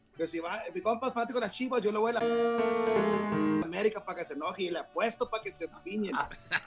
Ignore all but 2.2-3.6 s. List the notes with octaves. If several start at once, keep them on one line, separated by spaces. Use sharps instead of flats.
A#3
A3
A3
G#3
G#3
D#3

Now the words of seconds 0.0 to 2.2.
Pero si va, mi compa es fanático de las Chivas, yo le voy a la